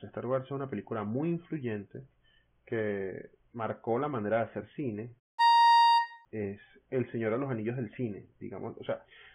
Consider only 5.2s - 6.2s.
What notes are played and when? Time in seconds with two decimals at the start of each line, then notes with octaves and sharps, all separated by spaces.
5.40 A#5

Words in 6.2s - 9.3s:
Es El Señor de los Anillos del cine, digamos. O sea,